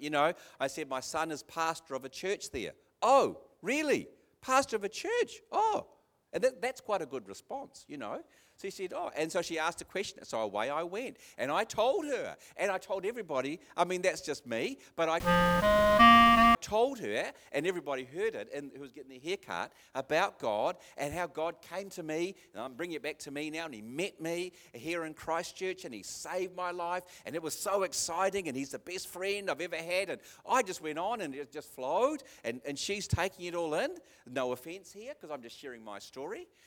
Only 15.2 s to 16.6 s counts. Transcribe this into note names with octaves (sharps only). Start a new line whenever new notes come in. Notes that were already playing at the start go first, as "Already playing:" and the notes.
F3
G#3
A#3
A#3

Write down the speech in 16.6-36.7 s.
told her, and everybody heard it, and who was getting their haircut, about God and how God came to me. And I'm bringing it back to me now, and he met me here in Christchurch, and he saved my life, and it was so exciting, and he's the best friend I've ever had. And I just went on, and it just flowed, and, and she's taking it all in. No offense here, because I'm just sharing my story.